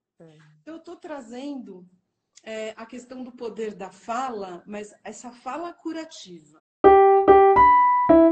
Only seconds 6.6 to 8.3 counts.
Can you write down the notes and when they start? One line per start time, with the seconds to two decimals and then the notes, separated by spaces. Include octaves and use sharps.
6.84 G4
7.28 G4
7.56 B5
8.09 E4